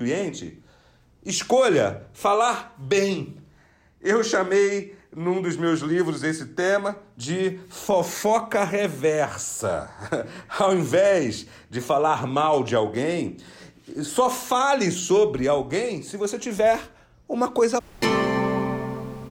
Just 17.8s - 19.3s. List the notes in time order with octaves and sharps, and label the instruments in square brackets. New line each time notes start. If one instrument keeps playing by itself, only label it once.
[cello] C3 G3 [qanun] A3 D5 C6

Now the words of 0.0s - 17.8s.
cliente, escolha falar bem. Eu chamei num dos meus livros esse tema de fofoca reversa. Ao invés de falar mal de alguém, só fale sobre alguém se você tiver uma coisa